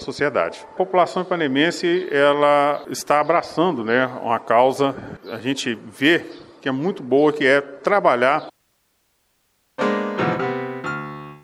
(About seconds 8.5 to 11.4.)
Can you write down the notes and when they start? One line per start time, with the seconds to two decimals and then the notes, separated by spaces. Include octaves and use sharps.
9.78 G#3 A#3 B3 D4 C5
10.18 D#2 G#2 B2 D3 E3 F3
10.39 C3 B3
10.84 D2 F6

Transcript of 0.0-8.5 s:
sociedade. A população ipanemense ela está abraçando né, uma causa, a gente vê que é muito boa, que é trabalhar